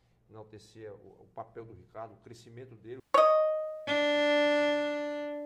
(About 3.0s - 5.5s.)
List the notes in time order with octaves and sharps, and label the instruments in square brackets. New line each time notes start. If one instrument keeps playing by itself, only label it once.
[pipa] C#5 D#5
[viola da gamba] D4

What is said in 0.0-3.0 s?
enaltecer o, o papel do Ricardo, o crescimento dele.